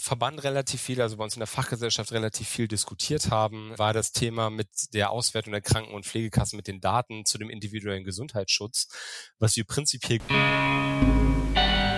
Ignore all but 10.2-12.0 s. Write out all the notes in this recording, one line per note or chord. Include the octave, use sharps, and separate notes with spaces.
C#3 G#3
G#1 C4
G3 F#5